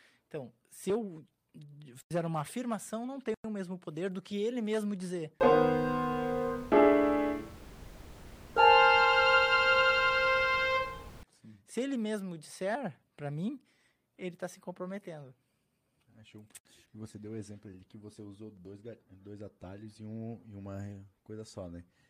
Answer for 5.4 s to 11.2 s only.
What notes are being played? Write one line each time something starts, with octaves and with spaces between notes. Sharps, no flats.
D#3 B3 C5
A3 D4 E4 G#4
A#4 C5 G#5 A5 F6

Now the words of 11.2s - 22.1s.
Sim. Se ele mesmo disser, para mim, ele está se comprometendo. Acho que você deu o exemplo ali que você usou dois, dois atalhos e, um, e uma coisa só, né?